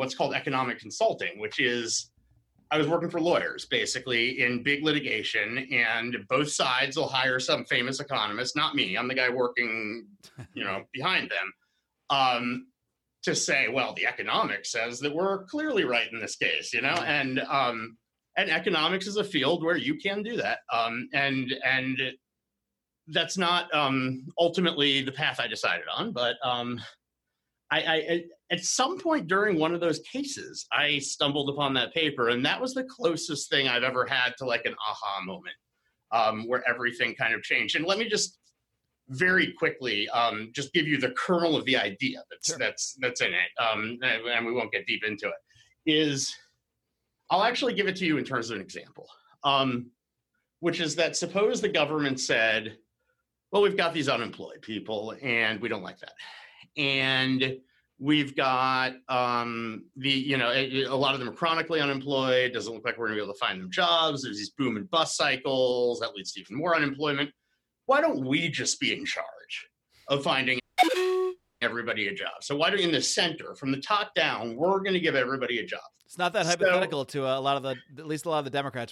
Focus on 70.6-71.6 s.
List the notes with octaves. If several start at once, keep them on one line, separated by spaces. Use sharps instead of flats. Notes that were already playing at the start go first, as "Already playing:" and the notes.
F#5
E4
C5
F#4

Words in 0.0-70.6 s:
what's called economic consulting, which is I was working for lawyers basically in big litigation, and both sides will hire some famous economist, not me. I'm the guy working, you know, behind them, um, to say, well, the economics says that we're clearly right in this case, you know, and um, and economics is a field where you can do that, um, and and that's not um, ultimately the path I decided on, but um, I, I, at some point during one of those cases, I stumbled upon that paper, and that was the closest thing I've ever had to like an aha moment, um, where everything kind of changed. And let me just very quickly um, just give you the kernel of the idea that's sure. that's that's in it, um, and we won't get deep into it. Is I'll actually give it to you in terms of an example, um, which is that suppose the government said, "Well, we've got these unemployed people, and we don't like that." and we've got um, the you know a, a, lot of them are chronically unemployed doesn't look like we're going to be able to find them jobs there's these boom and bust cycles that leads to even more unemployment why don't we just be in charge of finding